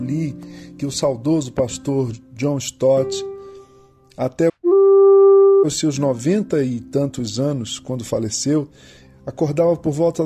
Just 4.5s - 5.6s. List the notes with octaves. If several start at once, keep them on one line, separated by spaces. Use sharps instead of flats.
F4
G4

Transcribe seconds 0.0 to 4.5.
li que o saudoso pastor John Stott, até